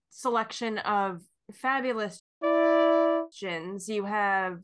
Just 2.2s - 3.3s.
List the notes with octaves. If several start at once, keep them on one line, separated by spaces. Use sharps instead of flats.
E4 D5